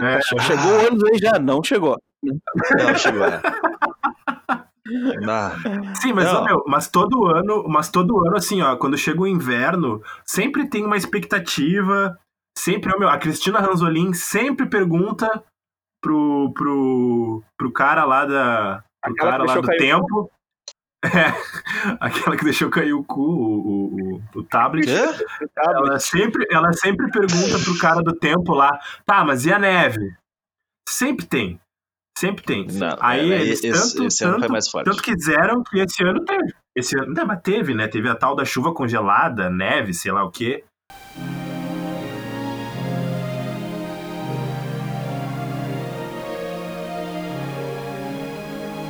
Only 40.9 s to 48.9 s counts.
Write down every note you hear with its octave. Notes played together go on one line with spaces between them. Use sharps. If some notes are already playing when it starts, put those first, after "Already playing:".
Already playing: G5
C#3 F3 C4 D#4 G5
A#2 G#3 C#4 A#5
G#5
C3 F3 G#3 F5
D#5
F3 G#3 D#4
G5
C3 D#3 G3 A#3 G5
C3 D#3 G3 C#4 F5
F5
F3 A#3 D#4 D#5
C#5
F3 A#3 D#4 D#5
F5
C#3 G3 A#3 C#4 G#5
D#3 G#3 C#4 G#5